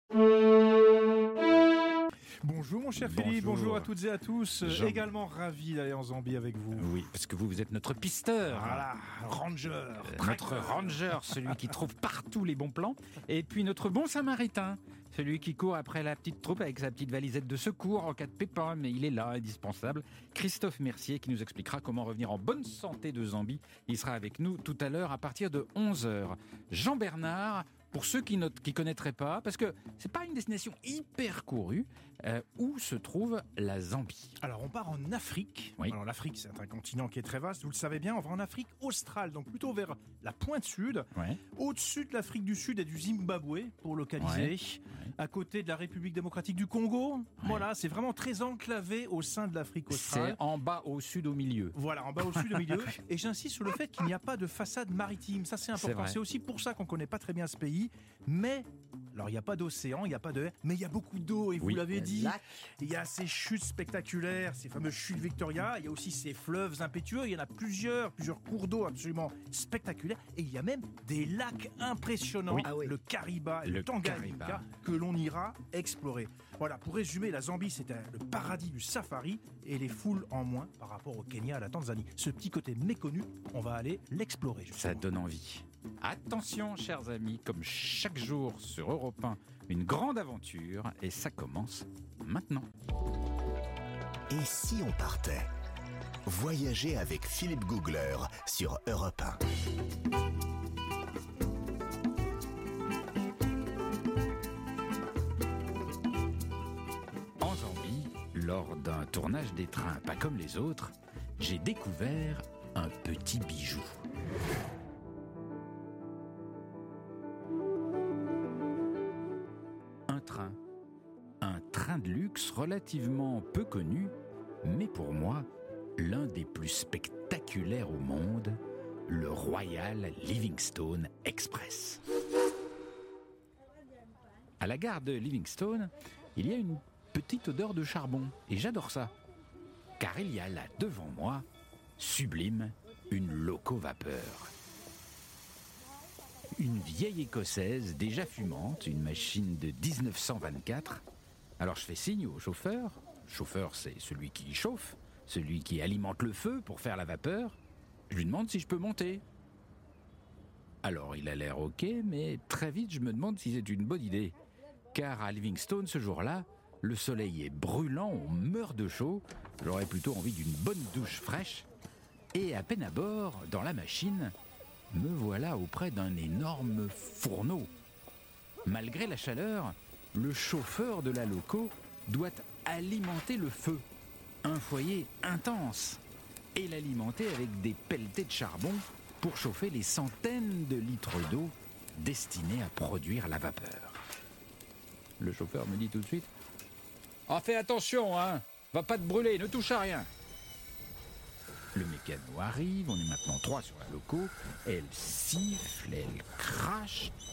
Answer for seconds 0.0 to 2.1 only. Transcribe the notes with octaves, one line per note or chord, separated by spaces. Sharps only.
A3
E4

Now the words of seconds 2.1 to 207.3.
Bonjour mon cher. Philippe, bonjour à toutes et à tous. Euh, Ravi d'aller en Zambie avec vous. Oui, parce que vous, vous êtes notre pisteur. Voilà, ranger. Notre ranger, celui qui trouve partout les bons plans. Et puis notre bon samaritain, celui qui court après la petite troupe avec sa petite valisette de secours en cas de pépin, mais il est là, indispensable. Christophe Mercier qui nous expliquera comment revenir en bonne santé de Zambie. Il sera avec nous tout à l'heure à partir de 11h. Jean Bernard, pour ceux qui ne qui connaîtraient pas, parce que c'est pas une destination hyper courue, euh, où se trouve la Zambie? Alors on part en Afrique. Oui. Alors l'Afrique c'est un continent qui est très vaste, vous le savez bien. On va en Afrique australe, donc plutôt vers la pointe sud. Ouais. Au-dessus de l'Afrique du Sud et du Zimbabwe, pour localiser. Ouais, À côté de la République démocratique du Congo. Voilà, c'est vraiment très enclavé au sein de l'Afrique C'est australe. en bas, au sud, au milieu. Voilà, en bas au sud au milieu. Et j'insiste sur le fait qu'il n'y a pas de façade maritime. Ça, c'est C'est important. C'est aussi pour ça qu'on ne connaît pas très bien ce pays. Mais, alors, il n'y a pas d'océan, il n'y a pas de. Mais il y a beaucoup d'eau, et vous Oui. l'avez dit. Il y a ces chutes spectaculaires, ces fameuses chutes Victoria. Il y a aussi ces fleuves impétueux. Il y en a plusieurs, plusieurs cours d'eau absolument spectaculaires. Et il y a même des lacs impressionnants. Oui. Ah oui. Le Kariba et le, Le Tanganyika que l'on ira explorer. Voilà, pour résumer, la Zambie, c'est un- le paradis du safari et les foules en moins par rapport au Kenya, à la Tanzanie. Ce petit côté méconnu, on va aller l'explorer. Ça donne envie. Attention, chers amis, comme chaque jour sur Europe 1, une grande aventure, et ça commence maintenant. Et si on partait? Voyager avec Philippe Googler sur Europe 1. Lors d'un tournage des trains pas comme les autres, j'ai découvert un petit bijou. Un train. Un train de luxe relativement peu connu, mais pour moi, l'un des plus spectaculaires au monde, le Royal Livingstone Express. À la gare de Livingstone, il y a une petite odeur de charbon, et j'adore ça. Car il y a là devant moi, sublime, une loco-vapeur. Une vieille écossaise déjà fumante, une machine de 1924. Alors je fais signe au chauffeur. Chauffeur, c'est celui qui chauffe, celui qui alimente le feu pour faire la vapeur. Je lui demande si je peux monter. Alors il a l'air ok, mais très vite je me demande si c'est une bonne idée. Car à Livingstone ce jour-là, le soleil est brûlant, on meurt de chaud. J'aurais plutôt envie d'une bonne douche fraîche. Et à peine à bord, dans la machine, me voilà auprès d'un énorme fourneau. Malgré la chaleur, le chauffeur de la loco doit alimenter le feu. Un foyer intense. Et l'alimenter avec des pelletés de charbon pour chauffer les centaines de litres d'eau destinés à produire la vapeur. Le chauffeur me dit tout de suite Ah, fais attention, hein Va pas te brûler, ne touche à rien Le mécano arrive, on est maintenant trois sur la loco. Elle siffle, elle crache,